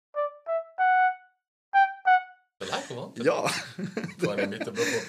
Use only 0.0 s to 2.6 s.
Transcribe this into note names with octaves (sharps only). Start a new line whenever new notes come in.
D5
E5
F#5
G5
F#5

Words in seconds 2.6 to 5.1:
Alleine gewandert? Ja. Ich habe nicht mitbekommen.